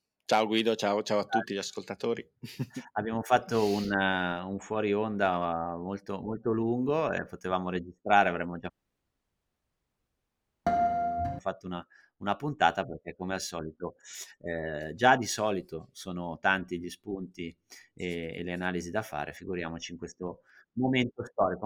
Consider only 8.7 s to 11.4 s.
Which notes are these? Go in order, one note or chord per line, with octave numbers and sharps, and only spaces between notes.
E2 F5
F3 C#4